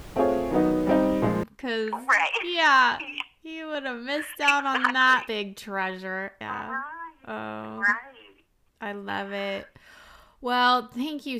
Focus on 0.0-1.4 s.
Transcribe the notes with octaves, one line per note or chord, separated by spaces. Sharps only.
A3 C4 F4 G#4 C#5
D#3 F#3 B3 D#4
G3 C4 D#4
A#2 F3 G#3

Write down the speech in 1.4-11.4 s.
Because, Right. yeah, you would have missed out on that big treasure. Yeah. Right. Oh, Right. I love it. Well, thank you